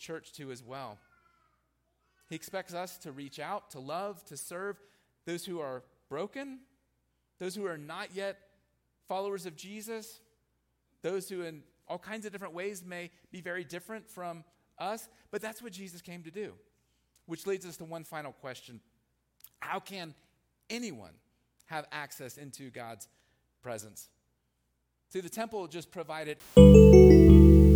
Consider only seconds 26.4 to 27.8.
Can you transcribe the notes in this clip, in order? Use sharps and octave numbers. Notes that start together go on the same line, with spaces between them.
D2 D3 G3 B4
A4
F#4
E4
D2 D3 G3